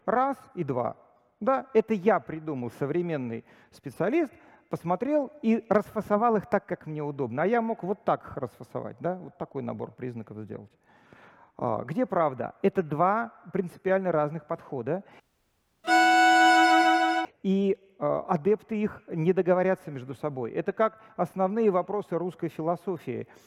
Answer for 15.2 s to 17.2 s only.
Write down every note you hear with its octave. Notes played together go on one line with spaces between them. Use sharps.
E4 F#5